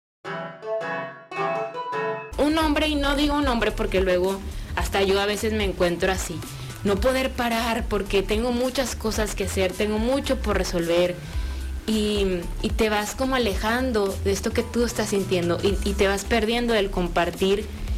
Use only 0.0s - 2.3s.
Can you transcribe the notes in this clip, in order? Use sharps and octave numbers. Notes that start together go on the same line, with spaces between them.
E2 C#3 F#3 G3
A3
E2 C#3 F#3 B3
F#4
E2 C#3 F#3 G4
A4
B4
E2 C#3 F#3 A4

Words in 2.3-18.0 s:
un hombre, y no digo un hombre porque luego hasta yo a veces me encuentro así no poder parar porque tengo muchas cosas que hacer, tengo mucho por resolver. Y, te vas como alejando de esto que tú estás sintiendo y, te vas perdiendo el compartir